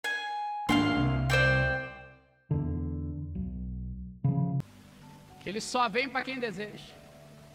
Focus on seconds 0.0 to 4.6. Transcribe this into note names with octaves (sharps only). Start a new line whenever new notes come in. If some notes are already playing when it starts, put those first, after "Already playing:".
G#5
G#1 A#3 D4 F5 G5 C6
C2
C5 D5 G5
E2 D3
B1
C#3 F3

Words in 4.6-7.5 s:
que ele só vem para quem deseja.